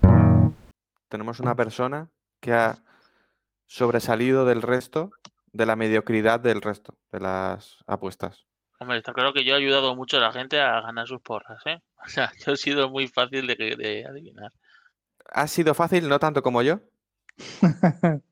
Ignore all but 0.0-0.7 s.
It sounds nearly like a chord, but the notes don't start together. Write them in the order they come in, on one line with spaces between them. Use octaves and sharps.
F#2 A#2 D#3